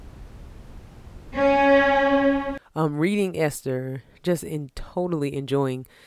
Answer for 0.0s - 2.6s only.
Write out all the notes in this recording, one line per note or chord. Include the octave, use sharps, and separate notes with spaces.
C#4